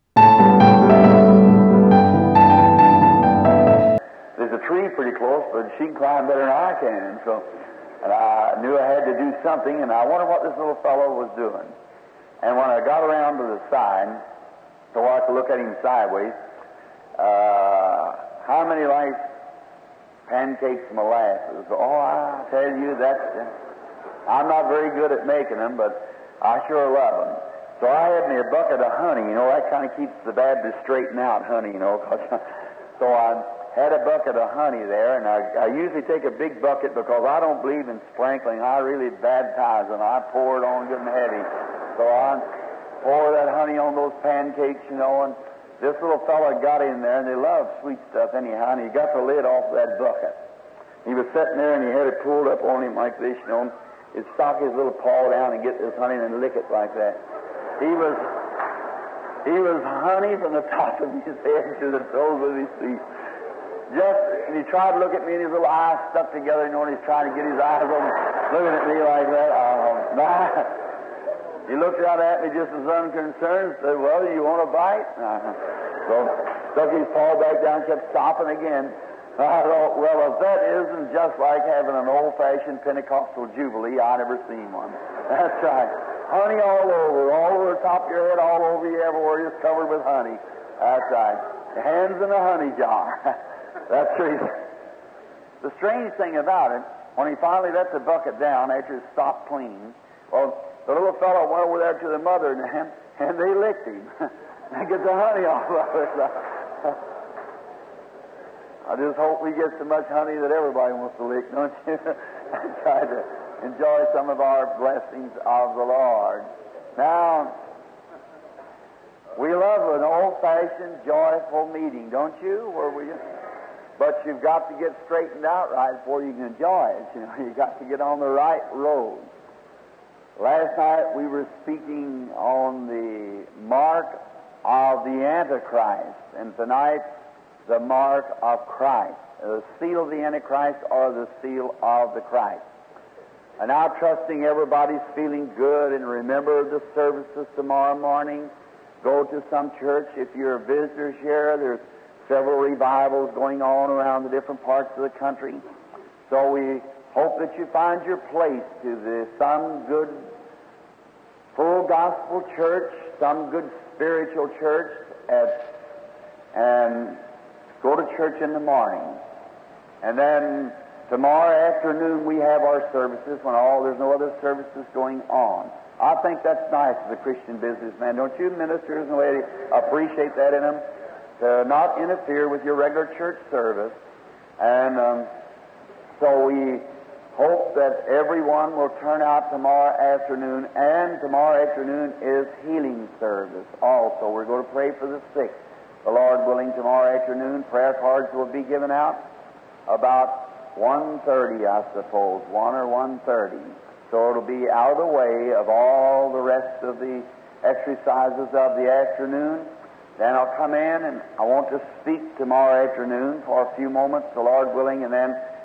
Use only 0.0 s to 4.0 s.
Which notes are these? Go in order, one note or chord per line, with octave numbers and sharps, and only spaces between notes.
A2 A5
G3 B3 A5
A2 G5
G3 B3
E5
A2 E5
G3 B3
A2
G3 B3
G2 G5
E3 B3
G2 A5
G5
E3 B3 A5
G2 A5
E3 B3 A5
G2 G5
E3 B3 E5
A2 E5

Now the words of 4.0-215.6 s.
there's a tree pretty close, but she can climb better than I can. So, and I knew I had to do something, and I wondered what this little fellow was doing. And when I got around to the side, so I could look at him sideways, uh, how many like pancakes molasses? Oh, I tell you, that's. I'm not very good at making them, but I sure love them. So I had me a bucket of honey, you know, that kind of keeps the Baptist straightened out, honey, you know. so I had a bucket of honey there, and I, I usually take a big bucket because I don't believe in sprinkling. I really baptize them. I pour it on good and heavy. So I pour that honey on those pancakes, you know, and this little fellow got in there, and they love sweet stuff anyhow, and he got the lid off that bucket. He was sitting there, and he had it pulled up on him like this, you know. He'd stock his little paw down and get this honey and lick it like that. He was he was honey from the top of his head to the soles of his feet. Just and he tried to look at me and his little eyes stuck together, you know, and he's trying to get his eyes on looking at me like that. Oh, nah. He looked out at me just as unconcerned, said, Well, you want a bite? Uh-huh. So stuck his paw back down, kept stopping again. I thought, well, if that isn't just like having an old fashioned Pentecostal jubilee, I never seen one. That's right. Honey all over, all over the top of your head, all over you, everywhere, just covered with honey. That's right. Hands in a honey jar. That's true. The strange thing about it, when he finally let the bucket down after it stopped clean, well, the little fellow went over there to the mother and them, and they licked him. and get the honey off of it. I just hope we get so much honey that everybody wants to lick, don't you? and try to enjoy some of our blessings of the Lord. Now, we love an old-fashioned, joyful meeting, don't you? Where we, but you've got to get straightened out right before you can enjoy it. You know, you've got to get on the right road. Last night we were speaking on the mark of the Antichrist, and tonight the mark of Christ, the seal of the Antichrist or the seal of the Christ. And now trusting everybody's feeling good and remember the services tomorrow morning. Go to some church. If you're a visitor here, there's several revivals going on around the different parts of the country. So we hope that you find your place to the some good full gospel church, some good spiritual church at and Go to church in the morning. And then tomorrow afternoon we have our services when all there's no other services going on. I think that's nice as a Christian businessman. Don't you ministers and ladies appreciate that in them? To not interfere with your regular church service. And um, so we hope that everyone will turn out tomorrow afternoon. And tomorrow afternoon is healing service also. We're going to pray for the sick. The Lord willing, tomorrow afternoon, prayer cards will be given out about 1.30, I suppose, 1 or 1.30. So it'll be out of the way of all the rest of the exercises of the afternoon. Then I'll come in and I want to speak tomorrow afternoon for a few moments, the Lord willing, and then